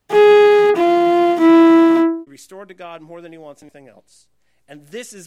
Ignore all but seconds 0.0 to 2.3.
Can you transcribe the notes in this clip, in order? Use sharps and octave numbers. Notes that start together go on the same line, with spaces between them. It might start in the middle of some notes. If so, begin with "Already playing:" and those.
G#4
F4
E4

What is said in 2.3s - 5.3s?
restored to God more than he wants anything else. And this is